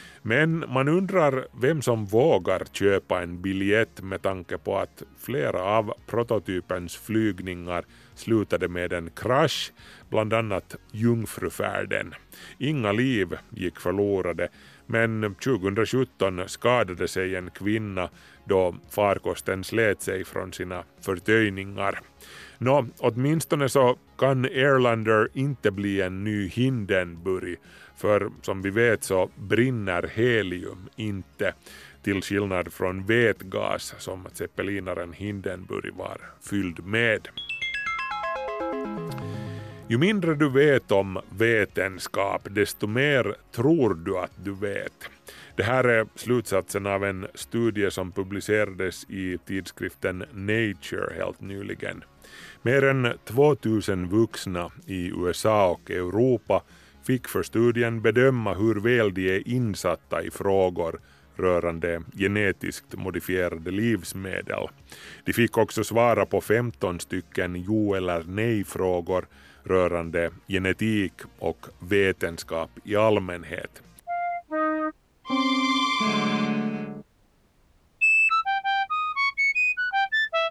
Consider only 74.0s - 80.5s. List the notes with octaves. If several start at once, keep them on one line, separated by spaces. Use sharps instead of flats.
F5
D#4
C4 C#4 C6 D6
D3 F#3 G#3 A3
E7
E6
G5
G5
D#6
C#6
C#7
D#7
F#6
G5
A6
E5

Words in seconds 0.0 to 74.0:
Men man undrar vem som vågar köpa en biljett med tanke på att flera av prototypens flygningar slutade med en krasch, bland annat Jungfrufärden. Inga liv gick förlorade, men 2017 skadade sig en kvinna då farkosten slet sig från sina förtöjningar. Nå, åtminstone så kan Airlander inte bli en ny Hindenburg, för som vi vet så brinner helium inte, till skillnad från vätgas som zeppelinaren Hindenburg var fylld med. Ju mindre du vet om vetenskap, desto mer tror du att du vet. Det här är slutsatsen av en studie som publicerades i tidskriften Nature helt nyligen. Mer än 2000 vuxna i USA och Europa fick för studien bedöma hur väl de är insatta i frågor rörande genetiskt modifierade livsmedel. De fick också svara på 15 stycken jo eller nej-frågor rörande genetik och vetenskap i allmänhet.